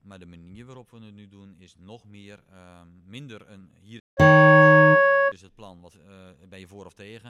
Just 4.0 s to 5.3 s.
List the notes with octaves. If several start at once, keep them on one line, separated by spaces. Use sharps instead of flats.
D#3 C#5